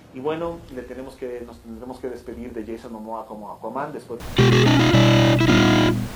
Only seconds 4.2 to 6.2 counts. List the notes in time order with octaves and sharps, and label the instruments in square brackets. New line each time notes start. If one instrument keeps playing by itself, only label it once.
[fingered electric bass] B2 G#3 B3 [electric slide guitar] F4 G4
[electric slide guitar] F#4 G#4
C#4 D#4
D#4 F4
[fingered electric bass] B2 G3 B3 [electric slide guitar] D4 E4
[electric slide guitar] E4
[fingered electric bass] A#2 G3 B3 D4 [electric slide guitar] D#4 F4